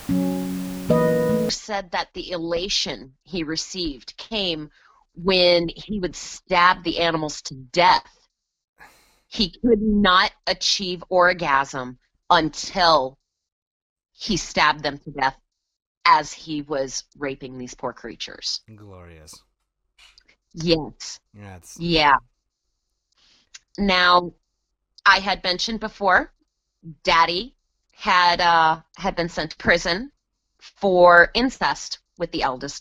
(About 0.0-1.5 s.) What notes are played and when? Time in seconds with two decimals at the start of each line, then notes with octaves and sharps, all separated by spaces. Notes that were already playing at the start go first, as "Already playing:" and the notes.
0.09 F#3 C#4
0.89 E3 A#3 B4 D#5
1.29 A3